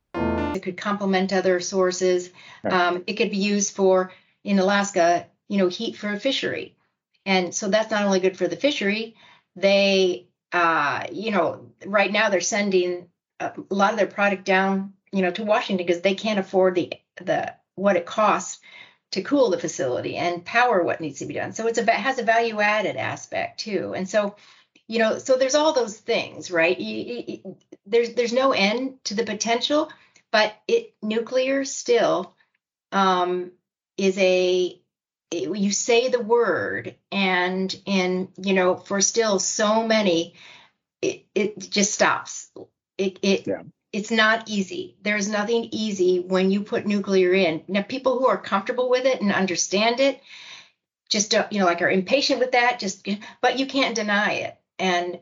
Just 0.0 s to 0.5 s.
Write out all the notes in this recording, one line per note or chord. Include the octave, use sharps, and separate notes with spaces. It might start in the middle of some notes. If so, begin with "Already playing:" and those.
E2 B2 A3 F4
D4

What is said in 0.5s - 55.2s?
it could complement other sources right. um, it could be used for in alaska you know, heat for a fishery. And so that's not only good for the fishery, they, uh, you know, right now they're sending a lot of their product down, you know, to Washington because they can't afford the the what it costs to cool the facility and power what needs to be done. So it's a it has a value added aspect too. And so, you know, so there's all those things, right? You, you, there's there's no end to the potential, but it nuclear still um, is a you say the word and and you know for still so many it, it just stops. It it yeah. it's not easy. There's nothing easy when you put nuclear in. Now people who are comfortable with it and understand it just don't you know like are impatient with that just but you can't deny it. And